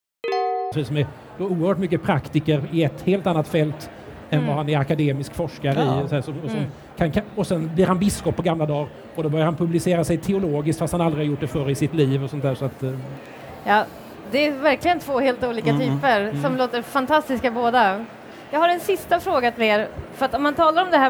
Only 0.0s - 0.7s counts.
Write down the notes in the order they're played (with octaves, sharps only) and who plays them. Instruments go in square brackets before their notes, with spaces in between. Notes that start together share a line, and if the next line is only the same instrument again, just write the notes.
[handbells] A#4
G4
F#5